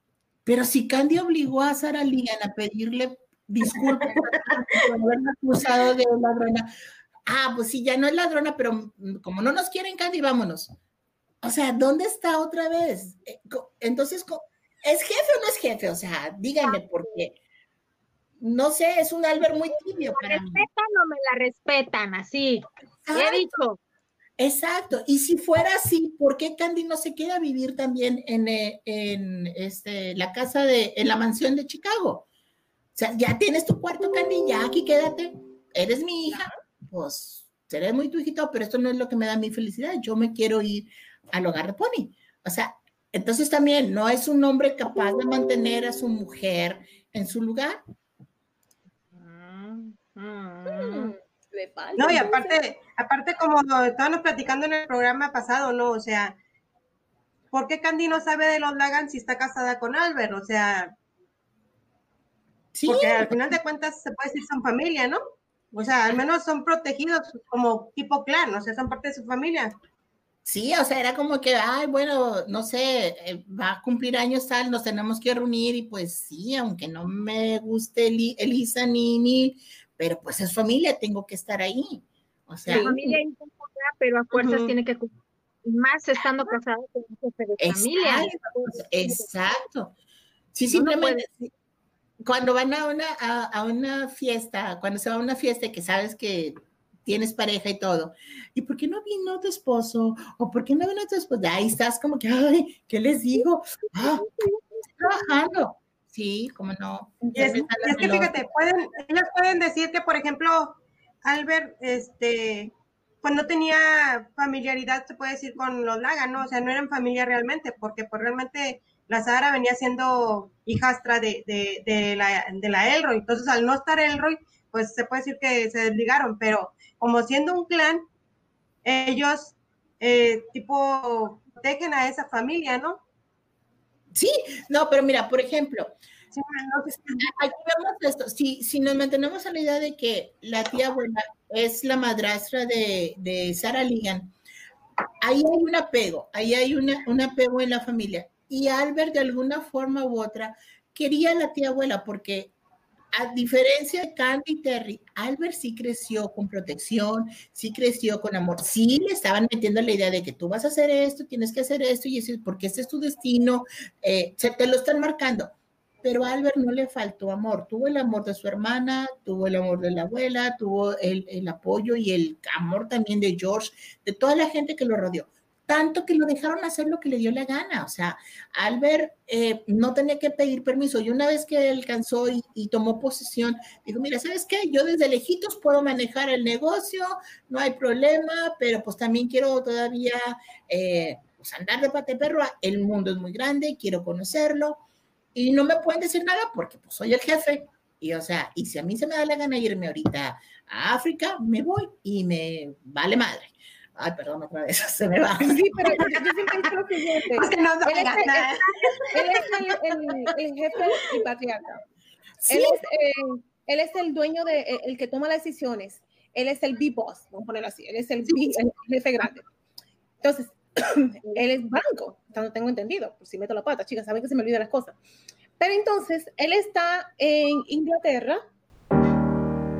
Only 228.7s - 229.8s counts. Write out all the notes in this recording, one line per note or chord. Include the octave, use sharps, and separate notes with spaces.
D#2 D#3 G3 A#3 C#4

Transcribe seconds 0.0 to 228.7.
Pero si Candy obligó a Sarah Ligan a pedirle disculpe por haberme acusado de ladrona. Ah, pues sí, ya no es ladrona, pero como no nos quieren, Candy, vámonos. O sea, ¿dónde está otra vez? Eh, entonces, ¿es jefe o no es jefe? O sea, díganme por qué. No sé, es un Albert muy tibio. ¿Me respetan o me la respetan? Así. He dicho. Exacto. Y si fuera así, ¿por qué Candy no se queda a vivir también en, eh, en este, la casa de, en la mansión de Chicago? O sea, ya tienes tu cuarto, Candy, ya aquí quédate, eres mi hija, pues seré muy tu hijito, pero esto no es lo que me da mi felicidad, yo me quiero ir al hogar de Pony. O sea, entonces también no es un hombre capaz de mantener a su mujer en su lugar. Mm, mm. No, y aparte, aparte como estábamos platicando en el programa pasado, ¿no? O sea, ¿por qué Candy no sabe de los Lagan si está casada con Albert? O sea, porque al final de cuentas se puede decir son familia, ¿no? O sea, al menos son protegidos como tipo clan, o sea, son parte de su familia. Sí, o sea, era como que, ay, bueno, no sé, eh, va a cumplir años tal, nos tenemos que reunir y pues sí, aunque no me guste Elisa ni ni, pero pues es familia, tengo que estar ahí. O sea, la familia pero a fuerzas tiene que más estando casado con un jefe de familia. Exacto. Sí, simplemente, cuando van a una, a, una fiesta, cuando se va a una fiesta que sabes que tienes pareja y todo, ¿y por qué no vino tu esposo? ¿O por qué no vino tu esposo? Ahí estás como que, ay, ¿qué les digo? Ah, trabajando. Sí, cómo no. Y es, que fíjate, pueden, ellos pueden decir que, por ejemplo, Albert, este, pues no tenía familiaridad, se puede decir, con los Laga, ¿no? O sea, no eran familia realmente, porque pues realmente la Sara venía siendo hijastra de, de, de, la, de la Elroy. Entonces, al no estar Elroy, pues se puede decir que se desligaron, pero como siendo un clan, ellos, eh, tipo, dejen a esa familia, ¿no? Sí, no, pero mira, por ejemplo, aquí vemos esto, si, si nos mantenemos en la idea de que la tía abuela es la madrastra de, de Sarah Ligan, ahí hay un apego, ahí hay una, un apego en la familia. Y Albert, de alguna forma u otra, quería a la tía abuela porque a diferencia de Candy y Terry, Albert sí creció con protección, sí creció con amor, sí le estaban metiendo la idea de que tú vas a hacer esto, tienes que hacer esto y eso, porque este es tu destino, eh, se te lo están marcando. Pero a Albert no le faltó amor, tuvo el amor de su hermana, tuvo el amor de la abuela, tuvo el, el apoyo y el amor también de George, de toda la gente que lo rodeó tanto que lo dejaron hacer lo que le dio la gana. O sea, Albert eh, no tenía que pedir permiso. Y una vez que alcanzó y, tomó posesión, dijo, mira, ¿sabes qué? Yo desde lejitos puedo manejar el negocio, no hay problema, pero pues también quiero todavía eh, pues andar de pate perro. El mundo es muy grande, quiero conocerlo. Y no me pueden decir nada porque pues soy el jefe. Y o sea, y si a mí se me da la gana irme ahorita a África, me voy y me vale madre. Ay, perdón, otra vez, se me va. Sí, pero yo, siempre lo siguiente. él, es el, jefe y patriarca. Él, es, eh, él es el dueño de, eh, el que toma las decisiones. Él es el B-boss, vamos a ponerlo así. Él es el, jefe grande. Entonces, él es banco, no tengo entendido, por si meto la pata, chicas, saben que se me olvidan las cosas. Pero entonces, él está en Inglaterra,